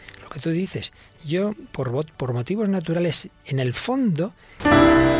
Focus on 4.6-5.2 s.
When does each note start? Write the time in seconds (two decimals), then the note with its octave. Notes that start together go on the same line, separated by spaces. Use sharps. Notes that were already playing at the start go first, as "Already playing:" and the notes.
4.65 D4
4.71 C2 E4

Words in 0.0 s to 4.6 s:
lo que tú dices, yo por, por motivos naturales en el fondo